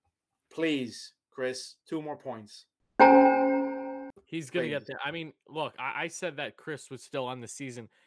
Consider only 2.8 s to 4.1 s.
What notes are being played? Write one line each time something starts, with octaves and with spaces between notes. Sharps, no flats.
C#4 C5 G5 G#5 A#5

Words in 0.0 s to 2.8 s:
please, Chris, two more points.